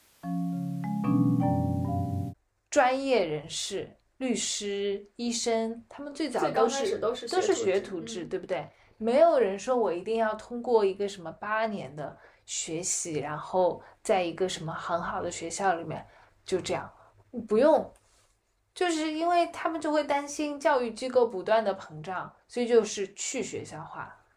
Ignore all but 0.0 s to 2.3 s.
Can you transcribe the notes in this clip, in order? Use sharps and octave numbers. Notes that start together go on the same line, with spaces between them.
F3 C#4
C#3
G#3
B2 E3 F#3 B3 C#4 D4
F#2 D5 G5
G2 F5